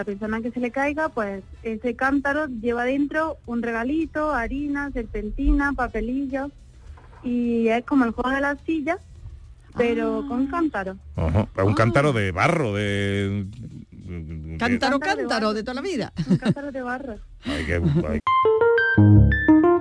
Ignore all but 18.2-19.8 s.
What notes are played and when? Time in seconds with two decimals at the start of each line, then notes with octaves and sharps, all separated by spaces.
18.27 C6
18.45 A4
18.61 A#4
18.78 G6
18.98 G#2
19.16 C#2
19.32 A6
19.48 D#4
19.64 F4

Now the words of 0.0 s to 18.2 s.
persona que se le caiga, pues ese cántaro lleva dentro un regalito, harina, serpentina, papelillos y es como el juego de las sillas, pero Ah. con cántaro. Ajá, Un cántaro de barro, de... Cántaro, de cántaro de toda la vida. Un cántaro de barro. Hay que, hay